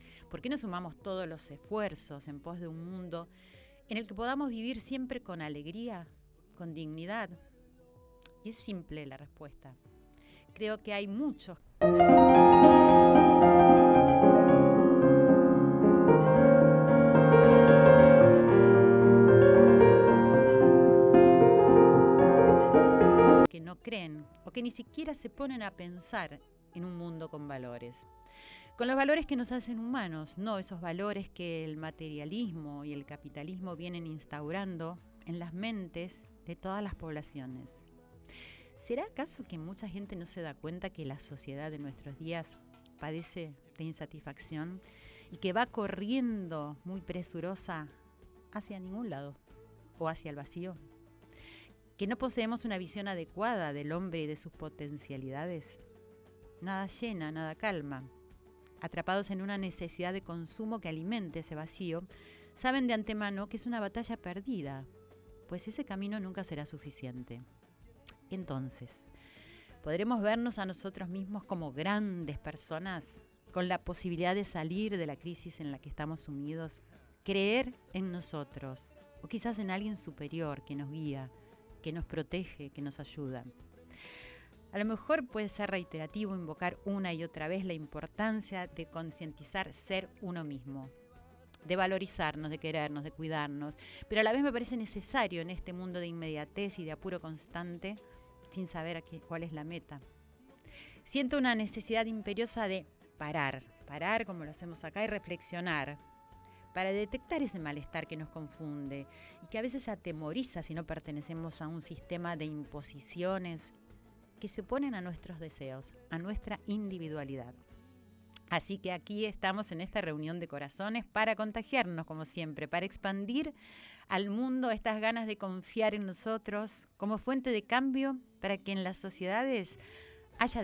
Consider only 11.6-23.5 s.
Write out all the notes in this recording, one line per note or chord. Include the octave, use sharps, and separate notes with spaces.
F3 D#5
F5
C4 D#4
A#5
G5
F3 G#5
A#5
C4 D#4
G#5
F3 G#5
C4 D#4 G5
F3 F5
G5
C4 D#4
G#5
C#3 G5
G5
F3 G#3 C4 C#5
D#5
C#3 C#5
F3 G#3 C4
C#3 C5
F3 G#3 C4
C#3
F3 G#3 C4
D#3 A#4
C5
A#3 C#4
C#5
D#3
A#3 C#4
D#3 C5
A#4
A#3 C#4
C5
D#3 C#5
C5
A#3 C#4
C#5
A#2
G3 A#3
A#2
G3 A#3
A#2 C5
C#5
G3 A#3 C#5
C5
A#2 A#4
G3 A#3 C5
C3 C5
F3 C4 F4
C3
F3 C4 F4
C3 A#4
G#4
F3 C4 F4
A#4
C3
F3 C4 F4 C#5
C5
A#4
F3 G#4
C4 D#4 A#4
F3 G#4
A#4
C4 D#4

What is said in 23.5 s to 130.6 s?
que no creen o que ni siquiera se ponen a pensar en un mundo con valores. Con los valores que nos hacen humanos, no esos valores que el materialismo y el capitalismo vienen instaurando en las mentes de todas las poblaciones. ¿Será acaso que mucha gente no se da cuenta que la sociedad de nuestros días padece de insatisfacción y que va corriendo muy presurosa hacia ningún lado o hacia el vacío? ¿Que no poseemos una visión adecuada del hombre y de sus potencialidades? Nada llena, nada calma. Atrapados en una necesidad de consumo que alimente ese vacío, saben de antemano que es una batalla perdida, pues ese camino nunca será suficiente. Entonces, ¿podremos vernos a nosotros mismos como grandes personas, con la posibilidad de salir de la crisis en la que estamos sumidos? Creer en nosotros, o quizás en alguien superior que nos guía, que nos protege, que nos ayuda. A lo mejor puede ser reiterativo invocar una y otra vez la importancia de concientizar ser uno mismo. de valorizarnos, de querernos, de cuidarnos. Pero a la vez me parece necesario en este mundo de inmediatez y de apuro constante, sin saber cuál es la meta. Siento una necesidad imperiosa de parar, parar como lo hacemos acá y reflexionar para detectar ese malestar que nos confunde y que a veces atemoriza si no pertenecemos a un sistema de imposiciones que se oponen a nuestros deseos, a nuestra individualidad. Así que aquí estamos en esta reunión de corazones para contagiarnos, como siempre, para expandir al mundo estas ganas de confiar en nosotros como fuente de cambio para que en las sociedades haya